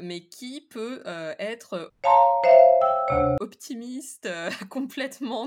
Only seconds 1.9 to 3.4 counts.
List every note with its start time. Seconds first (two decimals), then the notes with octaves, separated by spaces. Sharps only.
2.04 C#5 F5 A5 A#5 C6
2.44 C5 C#5 E5 F5
2.81 G5 E6
3.08 D2 C3 C#5